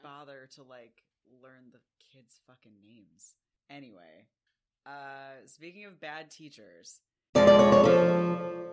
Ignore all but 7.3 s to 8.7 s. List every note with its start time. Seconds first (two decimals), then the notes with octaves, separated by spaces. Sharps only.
7.35 F2 F3 G#3 D5
7.47 D5
7.59 C#5
7.72 C#5
7.84 F3 A4